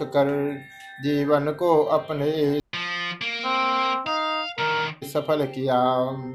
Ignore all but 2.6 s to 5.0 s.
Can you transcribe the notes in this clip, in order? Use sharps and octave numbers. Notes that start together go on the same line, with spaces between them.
F3
A#3
C4
D#4 F5
D3 D#3 A#4